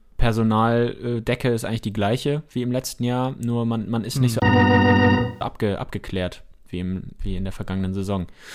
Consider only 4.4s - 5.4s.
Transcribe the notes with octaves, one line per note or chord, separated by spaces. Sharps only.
G2 A#2 B3 A#5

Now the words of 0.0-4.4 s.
Personaldecke ist eigentlich die gleiche wie im letzten Jahr, nur man, man ist nicht so